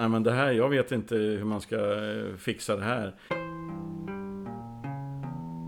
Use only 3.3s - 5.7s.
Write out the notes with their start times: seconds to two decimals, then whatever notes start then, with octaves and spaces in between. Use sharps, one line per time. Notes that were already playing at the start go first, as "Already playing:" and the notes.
3.31 E3 C5
3.69 G2
4.08 G3
4.46 A#2
4.84 C#3
5.23 E2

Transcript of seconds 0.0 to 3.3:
Nej, men det här, jag vet inte hur man ska eh, fixa det här.